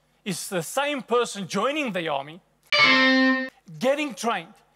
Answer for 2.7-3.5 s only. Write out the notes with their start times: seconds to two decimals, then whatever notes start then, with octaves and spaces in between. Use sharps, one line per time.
2.73 D5
2.79 A4
2.84 C4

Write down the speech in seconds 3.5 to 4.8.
getting trained,